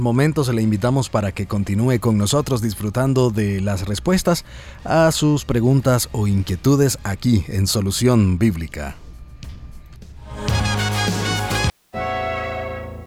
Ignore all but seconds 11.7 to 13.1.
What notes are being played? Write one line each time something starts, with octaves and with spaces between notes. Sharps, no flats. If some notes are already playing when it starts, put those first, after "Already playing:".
A1 E2 A2 C3 C#5 E5 F#5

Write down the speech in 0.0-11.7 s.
momentos. Le invitamos para que continúe con nosotros disfrutando de las respuestas a sus preguntas o inquietudes aquí en Solución Bíblica.